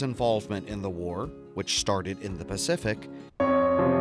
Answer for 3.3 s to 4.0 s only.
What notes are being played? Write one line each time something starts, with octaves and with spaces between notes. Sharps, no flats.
F2 C#5
C3 F3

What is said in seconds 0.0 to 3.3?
involvement in the war, which started in the Pacific